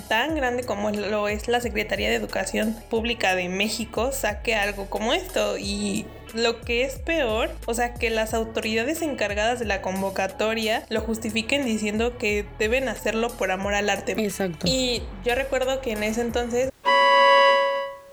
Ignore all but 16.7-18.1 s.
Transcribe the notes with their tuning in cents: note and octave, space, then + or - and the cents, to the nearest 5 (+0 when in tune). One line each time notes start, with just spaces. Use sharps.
C#5 +0 B5 +0